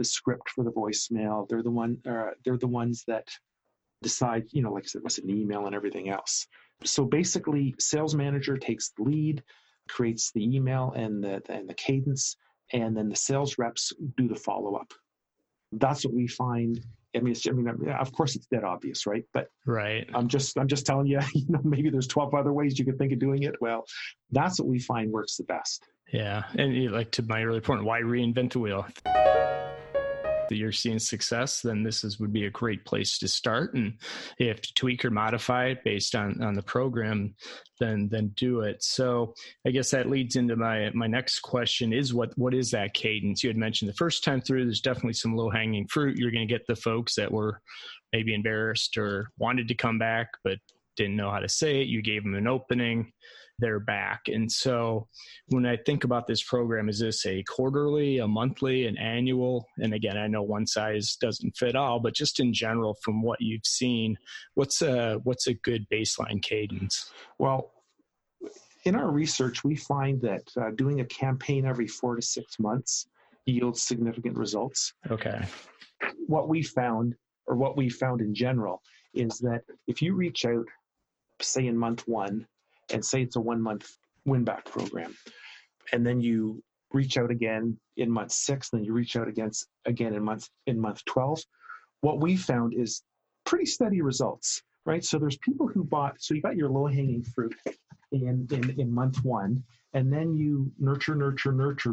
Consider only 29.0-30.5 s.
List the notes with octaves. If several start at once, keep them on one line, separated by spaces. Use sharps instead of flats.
F#5
D#5
C#5
A#4
C#5
D#5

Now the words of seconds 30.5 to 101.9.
you're seeing success, then this is would be a great place to start. And if tweak or modify it based on on the program, then then do it. So I guess that leads into my my next question: is what what is that cadence? You had mentioned the first time through, there's definitely some low hanging fruit. You're going to get the folks that were maybe embarrassed or wanted to come back, but didn't know how to say it. You gave them an opening, they're back. And so when I think about this program, is this a quarterly, a monthly, an annual? And again, I know one size doesn't fit all, but just in general, from what you've seen, what's a what's a good baseline cadence? Well, in our research, we find that uh, doing a campaign every four to six months yields significant results. Okay. What we found, or what we found in general, is that if you reach out say in month one, and say it's a one month win back program, and then you reach out again in month six, and then you reach out again again in month in month twelve. What we found is pretty steady results, right? So there's people who bought. So you got your low hanging fruit in, in in month one, and then you nurture, nurture, nurture